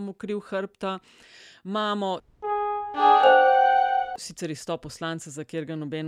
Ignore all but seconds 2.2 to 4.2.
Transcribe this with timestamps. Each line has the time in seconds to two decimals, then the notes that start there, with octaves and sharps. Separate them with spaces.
2.43 G#4
2.95 D4 G#4 G5
3.23 C5 F#5